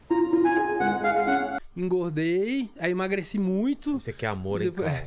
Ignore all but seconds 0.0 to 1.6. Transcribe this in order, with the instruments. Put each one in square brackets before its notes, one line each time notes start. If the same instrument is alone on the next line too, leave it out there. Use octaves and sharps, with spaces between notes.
[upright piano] F4 [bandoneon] A#5
[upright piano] F4
[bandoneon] G#5
[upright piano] G#4
[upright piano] G#3 [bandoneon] F#5
[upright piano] G#4 [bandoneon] F5
[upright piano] C#4 [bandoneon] F#5